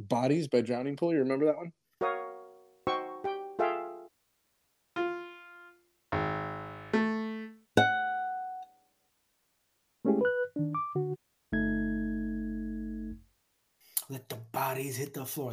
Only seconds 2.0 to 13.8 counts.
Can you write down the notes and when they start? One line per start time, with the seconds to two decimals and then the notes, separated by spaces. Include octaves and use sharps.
2.01 F#4 A#4 C#5 F5 D#6
2.87 D#4 F#4 C5 G5 C#6 E6
3.24 G4 G5
3.59 F4 G#4 A4 E5 F5 G5
4.96 F4
6.12 G#1
6.93 A3
7.77 F#5
10.05 G#3 A3 C#4 E4 G4 G#4
10.21 B4 F#6
10.56 D#3 D4
10.75 D6
10.95 D3 F#4
11.52 G1 A3 D#4 G#6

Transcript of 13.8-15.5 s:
Let the bodies hit the floor.